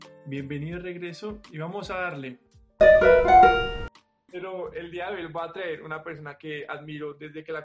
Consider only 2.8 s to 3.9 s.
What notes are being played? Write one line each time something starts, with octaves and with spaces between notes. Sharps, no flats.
D5 D#5
A#4 B4 E5
F4 F#5
A#4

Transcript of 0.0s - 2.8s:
Bienvenido de regreso y vamos a darle.